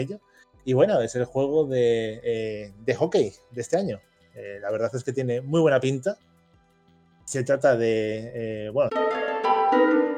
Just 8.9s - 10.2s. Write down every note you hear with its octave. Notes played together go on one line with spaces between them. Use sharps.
A4 D#5
C#5 D5 F5
A4
G4 A4 G5 B5
D#4 A#4 B4
D4